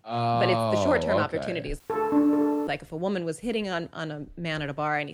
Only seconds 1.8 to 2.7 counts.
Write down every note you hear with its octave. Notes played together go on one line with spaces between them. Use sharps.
A4
D4
A4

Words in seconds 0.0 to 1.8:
but it's the Oh, short term okay. opportunities.